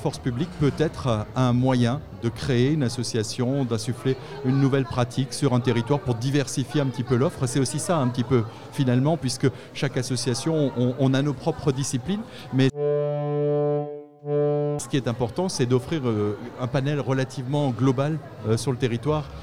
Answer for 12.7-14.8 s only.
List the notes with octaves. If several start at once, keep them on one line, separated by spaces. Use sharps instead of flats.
D3
D3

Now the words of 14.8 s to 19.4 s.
ce qui est important c'est d'offrir euh, un panel relativement global euh, sur le territoire.